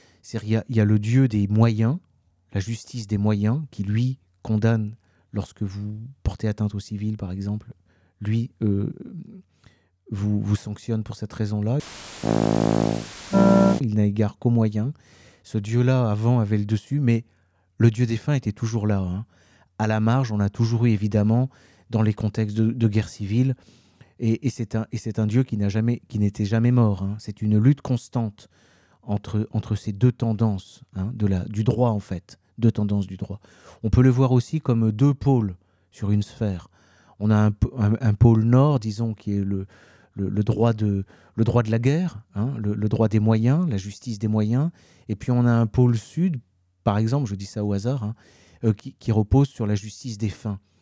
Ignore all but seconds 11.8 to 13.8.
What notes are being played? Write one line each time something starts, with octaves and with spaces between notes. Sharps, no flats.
A1
A#1 G3